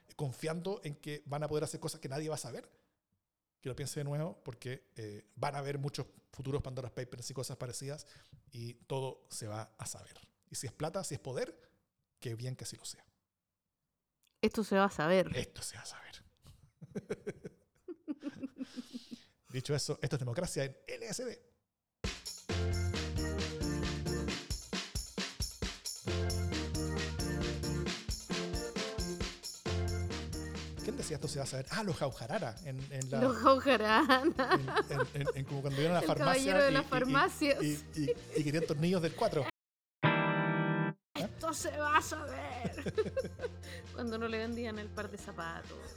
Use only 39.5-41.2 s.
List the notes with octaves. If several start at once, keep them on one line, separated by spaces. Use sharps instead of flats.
D#3 E3 G3 A#3 D4 E4